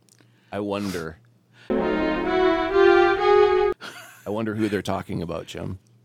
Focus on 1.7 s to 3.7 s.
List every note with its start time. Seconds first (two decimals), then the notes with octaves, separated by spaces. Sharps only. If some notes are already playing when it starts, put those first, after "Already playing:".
Already playing: F#3 A3 C4
1.79 D#4 F4
2.26 E4 F#4
2.72 F4 G4
3.18 F#4 G#4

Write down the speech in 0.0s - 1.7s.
I wonder.